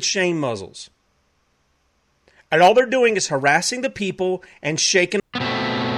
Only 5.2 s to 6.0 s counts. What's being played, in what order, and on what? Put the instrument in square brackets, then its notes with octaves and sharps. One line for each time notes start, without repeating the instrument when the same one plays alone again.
[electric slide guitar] B3
B2 A3 C4